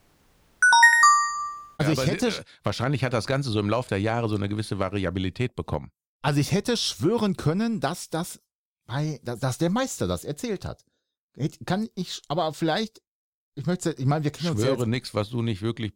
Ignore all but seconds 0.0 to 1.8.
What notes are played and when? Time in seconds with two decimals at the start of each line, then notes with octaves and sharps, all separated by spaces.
0.62 F#6
0.73 A#5
0.83 A#6
0.93 A#6
1.03 D6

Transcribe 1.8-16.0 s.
also ich aber hätte äh, sch- wahrscheinlich hat das Ganze so im Laufe der Jahre so eine gewisse Variabilität bekommen. also ich hätte schwören können, dass das bei, dass, der Meister das erzählt hat. Kann ich, aber vielleicht, ich möchte, ich meine, wir kennen uns ja Schwöre jetzt, nichts, was du nicht wirklich